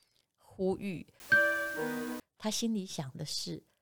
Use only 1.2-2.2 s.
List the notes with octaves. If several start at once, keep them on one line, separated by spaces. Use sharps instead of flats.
E4 D5 G6
D#3 B3 B4